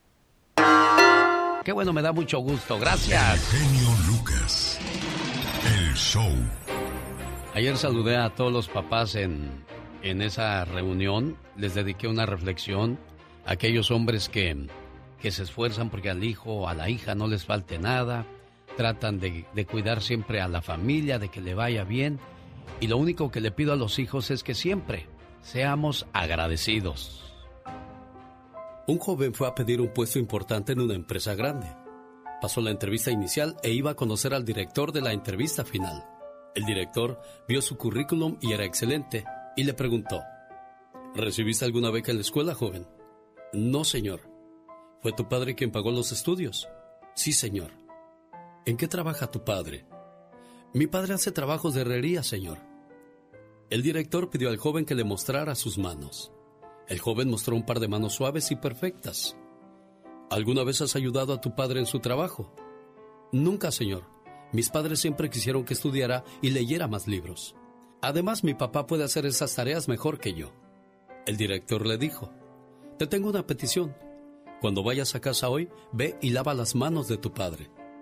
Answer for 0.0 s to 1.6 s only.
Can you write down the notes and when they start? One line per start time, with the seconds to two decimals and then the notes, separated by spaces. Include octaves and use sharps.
0.58 G#2 D#3
0.98 F4 G4 F6 B6